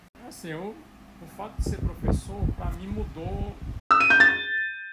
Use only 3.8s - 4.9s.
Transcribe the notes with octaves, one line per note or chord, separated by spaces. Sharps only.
E6
D#7
G6
A6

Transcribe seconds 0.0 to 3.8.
Assim, eu, o fato de ser professor, para mim, mudou.